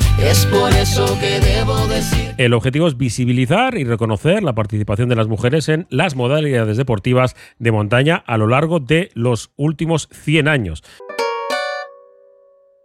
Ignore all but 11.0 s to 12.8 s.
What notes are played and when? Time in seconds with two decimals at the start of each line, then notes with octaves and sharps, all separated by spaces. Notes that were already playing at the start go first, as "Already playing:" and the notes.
Already playing: G4 B4
11.09 D5
11.19 A#4 C#5
11.50 D5 F#5